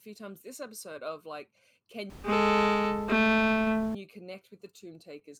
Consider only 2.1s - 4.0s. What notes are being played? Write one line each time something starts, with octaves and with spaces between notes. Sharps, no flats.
G#3 A4
A3